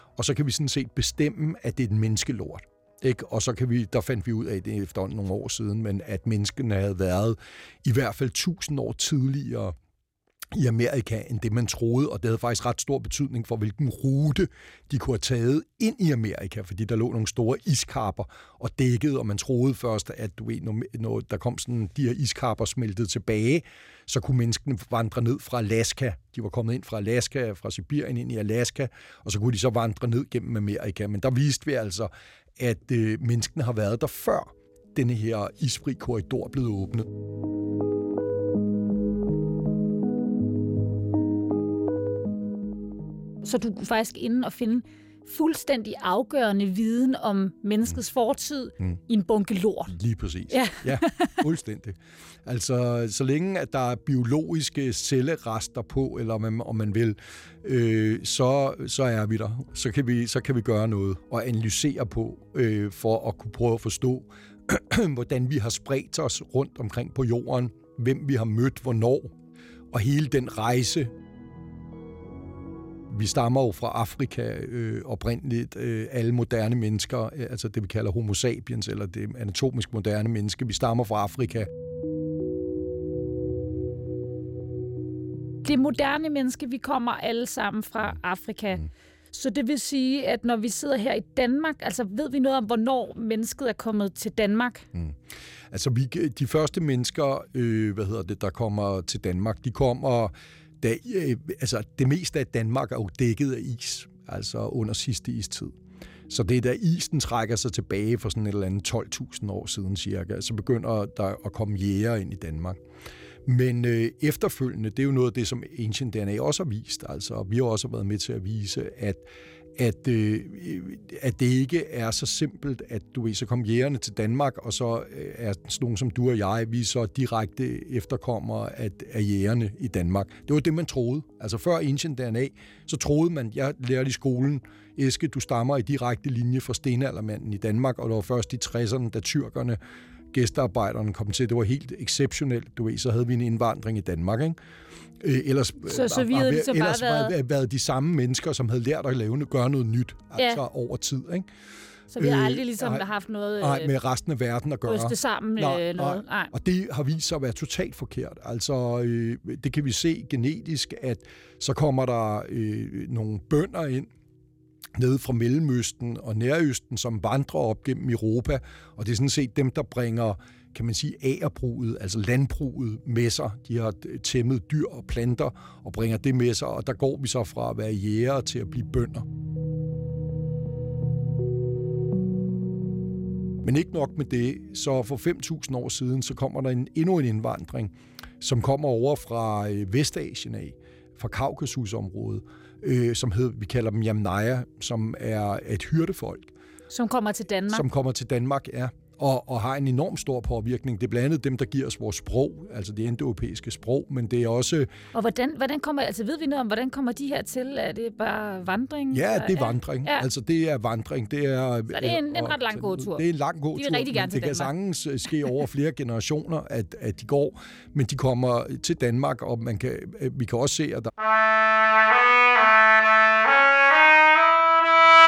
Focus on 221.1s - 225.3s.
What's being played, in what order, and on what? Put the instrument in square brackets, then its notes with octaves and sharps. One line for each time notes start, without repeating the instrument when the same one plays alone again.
[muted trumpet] A3
B3
A3
A3
C#4
D#4
E4
E4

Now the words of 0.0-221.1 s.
og så kan vi sådan set bestemme, at det er et menneskelort. Ikke? Og så kan vi, der fandt vi ud af det efter nogle år siden, men at menneskene havde været i hvert fald tusind år tidligere i Amerika, end det man troede, og det havde faktisk ret stor betydning for, hvilken rute de kunne have taget ind i Amerika, fordi der lå nogle store iskapper og dækkede, og man troede først, at du ved, når, når der kom sådan de her iskapper smeltet tilbage, så kunne menneskene vandre ned fra Alaska. De var kommet ind fra Alaska, fra Sibirien ind i Alaska, og så kunne de så vandre ned gennem Amerika. Men der viste vi altså, at øh, menneskene har været der før denne her isfri korridor blev åbnet. Så du er faktisk inde og finde fuldstændig afgørende viden om menneskets mm. fortid mm. i en bunke lort. Lige præcis. Ja, ja fuldstændig. Altså, så længe at der er biologiske cellerester på, eller om man, om man vil, øh, så, så er vi der. Så kan vi, så kan vi gøre noget og analysere på, øh, for at kunne prøve at forstå, hvordan vi har spredt os rundt omkring på jorden, hvem vi har mødt, hvornår, og hele den rejse, vi stammer jo fra Afrika øh, oprindeligt, øh, alle moderne mennesker, øh, altså det vi kalder homo sapiens, eller det anatomisk moderne menneske, vi stammer fra Afrika. Det moderne menneske, vi kommer alle sammen fra Afrika. Mm. Så det vil sige, at når vi sidder her i Danmark, altså ved vi noget om, hvornår mennesket er kommet til Danmark? Mm. Altså vi, de første mennesker, øh, hvad hedder det, der kommer til Danmark, de kommer, dag, øh, altså det meste af Danmark er jo dækket af is, altså under sidste istid. Så det er da isen trækker sig tilbage for sådan et eller andet 12.000 år siden cirka, så begynder der at komme jæger ind i Danmark. Men øh, efterfølgende, det er jo noget af det, som Ancient DNA også har vist. Altså, vi har også været med til at vise, at at, øh, at det ikke er så simpelt, at du ved, så kom jægerne til Danmark, og så øh, er sådan nogen som du og jeg, vi så direkte efterkommer af, af jægerne i Danmark. Det var det, man troede. Altså før Ancient DNA, så troede man, jeg lærte i skolen, Eske, du stammer i direkte linje fra stenaldermanden i Danmark, og det var først i 60'erne, da tyrkerne gæstearbejderne kom til. Det var helt exceptionelt. Du ved, så havde vi en indvandring i Danmark, ikke? Øh, ellers så, så vi havde ligesom ellers bare været... været de samme mennesker, som havde lært at lave, gøre noget nyt, ja. altså over tid, ikke? Så vi har øh, aldrig ligesom nej, haft noget... Nej, øh, med resten af verden at gøre. Ryste sammen nej, øh, noget. Nej. Og det har vist sig at være totalt forkert. Altså, øh, det kan vi se genetisk, at så kommer der øh, nogle bønder ind, nede fra Mellemøsten og Nærøsten, som vandrer op gennem Europa, og det er sådan set dem, der bringer, kan man sige, agerbruget, altså landbruget med sig. De har tæmmet dyr og planter og bringer det med sig, og der går vi så fra at være jæger til at blive bønder. Men ikke nok med det, så for 5.000 år siden, så kommer der en, endnu en indvandring, som kommer over fra øh, Vestasien af, fra Kaukasusområdet, øh, som hed, vi kalder dem Yamnaya, som er et hyrdefolk. Som kommer til Danmark? Som kommer til Danmark, ja og, og har en enorm stor påvirkning. Det er blandt andet dem, der giver os vores sprog, altså det indoeuropæiske sprog, men det er også... Og hvordan, hvordan kommer, altså ved vi noget om, hvordan kommer de her til? Er det bare vandring? Ja, det er vandring. Ja. Altså det er vandring. Det er, Så det er en, en ret lang gåtur. Det er en lang gåtur. De vil rigtig gerne til Det kan sagtens øh, ske over flere generationer, at, at de går, men de kommer til Danmark, og man kan, øh, vi kan også se, at der